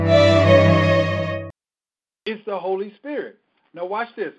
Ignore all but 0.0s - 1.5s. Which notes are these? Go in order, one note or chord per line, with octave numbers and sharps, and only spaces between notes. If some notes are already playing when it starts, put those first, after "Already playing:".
Already playing: G2 E3
D5 E5
C#5 D#5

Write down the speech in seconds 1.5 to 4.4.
It's the Holy Spirit. Now watch this.